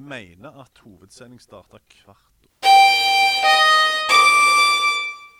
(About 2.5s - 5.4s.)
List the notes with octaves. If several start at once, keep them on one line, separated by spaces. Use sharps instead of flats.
G5
D#5
D6